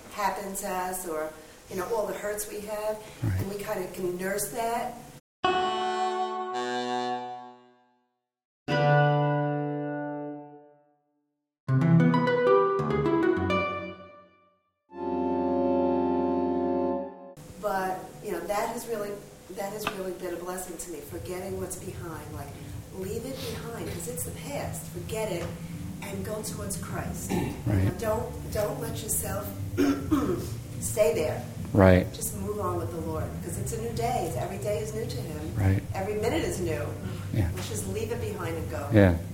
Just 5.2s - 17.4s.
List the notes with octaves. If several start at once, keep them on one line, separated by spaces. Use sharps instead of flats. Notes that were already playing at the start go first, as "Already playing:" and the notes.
A3 F#4
B2
D3 D4 B4 B5
C3
E3
B3
B5
B4
G4
D2
G#4
E4
F#4
F#2
D5
F2 F#3 G3 C#4 F4 A5